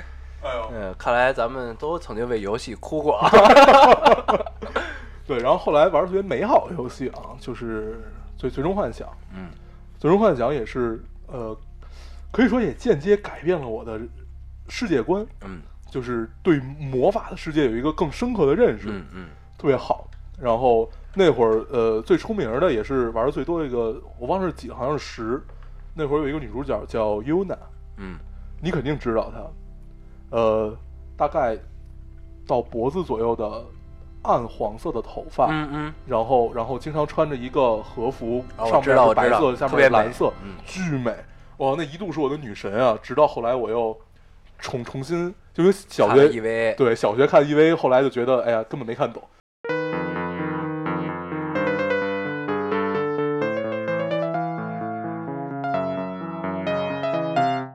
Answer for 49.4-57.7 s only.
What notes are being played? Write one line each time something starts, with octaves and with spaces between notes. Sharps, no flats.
A#4
D#3 B4
F2
F2
D#3
D#3
F2
F2
D#3
G2 C5
B4
G2 C5
B4
G2
D3
G2 G#4
G2 A4
D3 A4
D3 A4
A2 C5
C#5
A2
C5
E3 C5
C#5
E3 D5
E5
E3 F5
A2
A2
E3
C#3
C#3
F5
F#2 E5
F#2
E3
F#2
C#3 D#5
C#3
E5
E3 D#5
C3 F5